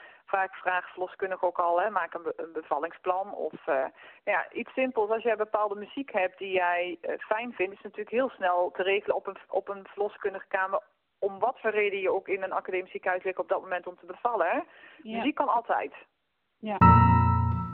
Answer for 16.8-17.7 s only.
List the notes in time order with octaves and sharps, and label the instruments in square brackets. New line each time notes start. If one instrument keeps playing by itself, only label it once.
[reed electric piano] F2 A#2 A#5 B5 E6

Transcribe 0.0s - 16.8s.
vaak vraagt verloskundige ook al, hè, maak een, een bevallingsplan. Of uh, ja, iets simpels, als jij bepaalde muziek hebt die jij uh, fijn vindt, is het natuurlijk heel snel te regelen op een, op een verloskundige kamer. Om wat voor reden je ook in een academisch ziekenhuis ligt op dat moment om te bevallen. Ja. Muziek kan altijd. Ja.